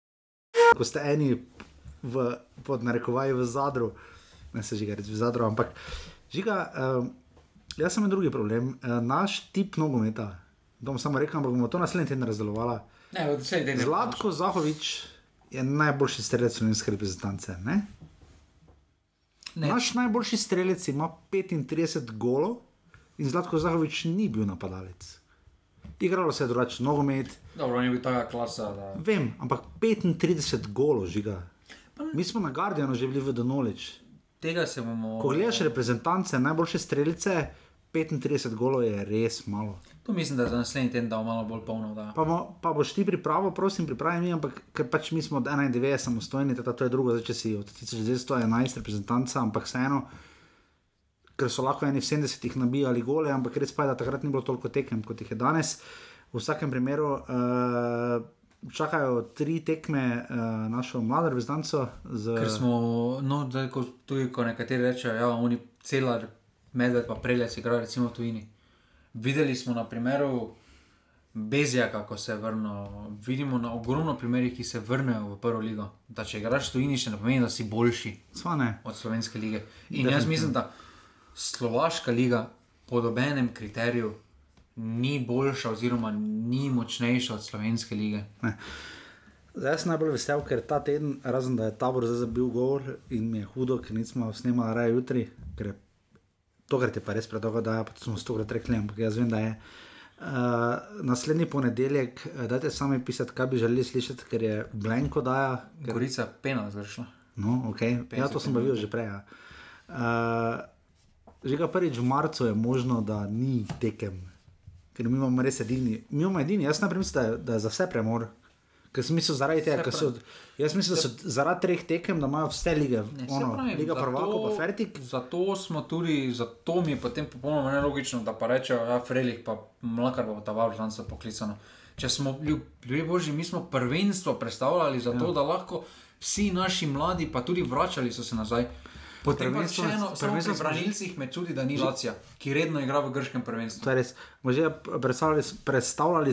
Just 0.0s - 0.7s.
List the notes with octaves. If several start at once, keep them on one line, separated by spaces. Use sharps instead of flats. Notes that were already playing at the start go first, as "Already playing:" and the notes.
A#4